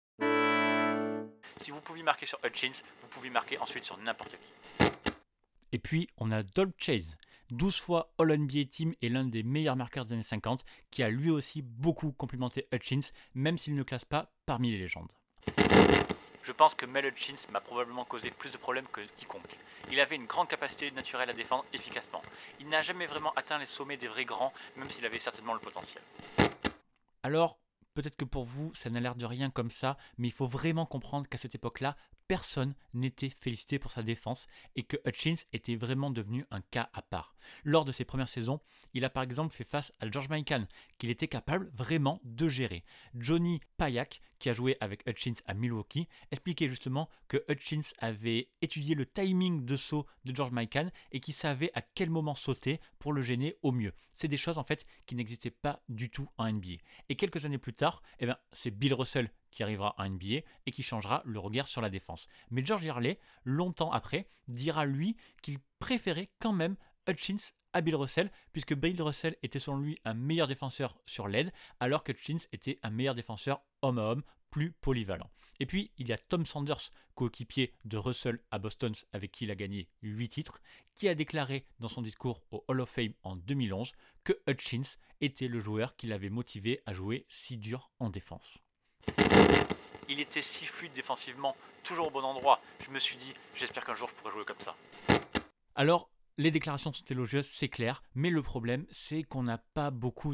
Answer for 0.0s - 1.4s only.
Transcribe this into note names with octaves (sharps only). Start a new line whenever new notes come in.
A2 A3 D4 E4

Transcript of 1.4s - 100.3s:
Si vous pouviez marquer sur Hutchins, vous pouvez marquer ensuite sur n'importe qui. Et puis, on a Dolph Chase, 12 fois All-NBA Team et l'un des meilleurs marqueurs des années 50, qui a lui aussi beaucoup complimenté Hutchins, même s'il ne classe pas parmi les légendes. Je pense que Mel Hutchins m'a probablement causé plus de problèmes que quiconque. Il avait une grande capacité naturelle à défendre efficacement. Il n'a jamais vraiment atteint les sommets des vrais grands, même s'il avait certainement le potentiel. Alors, peut-être que pour vous, ça n'a l'air de rien comme ça, mais il faut vraiment comprendre qu'à cette époque-là, personne n'était félicité pour sa défense et que Hutchins était vraiment devenu un cas à part. Lors de ses premières saisons, il a par exemple fait face à George Mikan, qu'il était capable vraiment de gérer. Johnny Payak, qui a joué avec Hutchins à Milwaukee, expliquait justement que Hutchins avait étudié le timing de saut de George Mikan et qui savait à quel moment sauter pour le gêner au mieux. C'est des choses en fait qui n'existaient pas du tout en NBA. Et quelques années plus tard, eh ben, c'est Bill Russell qui arrivera en NBA et qui changera le regard sur la défense. Mais George Yarley, longtemps après, dira lui qu'il préférait quand même Hutchins à Bill Russell, puisque Bill Russell était selon lui un meilleur défenseur sur l'aide, alors que Hutchins était un meilleur défenseur homme à homme, plus polyvalent. Et puis, il y a Tom Sanders, coéquipier de Russell à Boston, avec qui il a gagné 8 titres, qui a déclaré dans son discours au Hall of Fame en 2011 que Hutchins était le joueur qui l'avait motivé à jouer si dur en défense. Il était si fluide défensivement, toujours au bon endroit. Je me suis dit, j'espère qu'un jour je pourrai jouer comme ça. Alors, les déclarations sont élogieuses, c'est clair, mais le problème, c'est qu'on n'a pas beaucoup